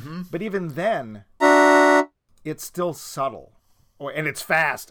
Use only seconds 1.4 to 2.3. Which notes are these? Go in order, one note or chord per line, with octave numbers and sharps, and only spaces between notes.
D4 F#4 E5 A#5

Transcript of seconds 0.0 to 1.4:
But even then,